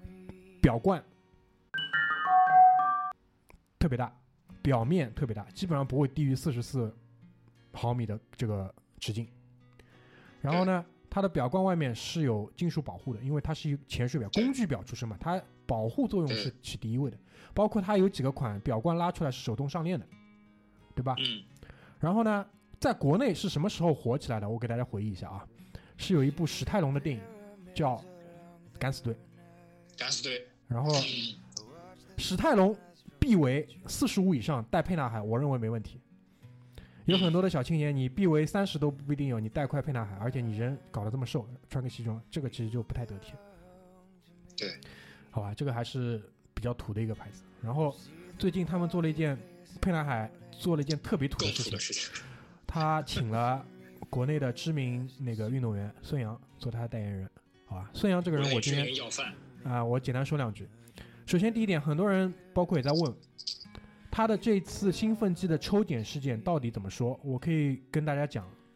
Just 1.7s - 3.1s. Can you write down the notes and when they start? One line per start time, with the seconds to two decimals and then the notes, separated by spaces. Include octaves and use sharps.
1.74 G6 F#7
1.93 F6 G6 A6 A#6
2.10 D#6
2.25 F#5 C#6
2.47 F#5 G6
2.79 D6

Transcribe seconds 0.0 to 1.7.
表冠